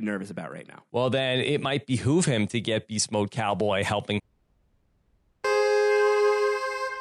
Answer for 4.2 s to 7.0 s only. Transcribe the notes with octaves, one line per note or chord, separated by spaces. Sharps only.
G#4 C5